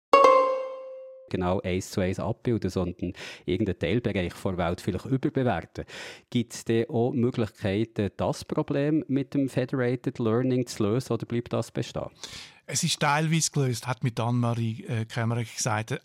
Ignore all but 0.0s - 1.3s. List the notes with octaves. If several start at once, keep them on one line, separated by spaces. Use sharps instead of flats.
C#5
C5